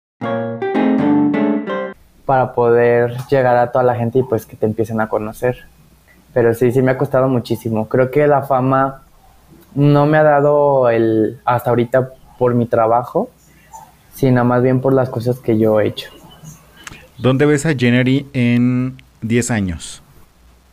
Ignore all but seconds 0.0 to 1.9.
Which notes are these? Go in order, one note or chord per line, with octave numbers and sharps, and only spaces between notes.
A#2 A#3 C#5
G4
A3 C4 D#4 G#4
G2 D3 A3 D4 A4
G#3 A3 C#4 D4
G3 C5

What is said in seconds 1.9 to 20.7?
para poder llegar a toda la gente y pues que te empiecen a conocer. Pero sí, sí me ha costado muchísimo. Creo que la fama no me ha dado el hasta ahorita por mi trabajo, sino más bien por las cosas que yo he hecho. ¿Dónde ves a Jennery en 10 años?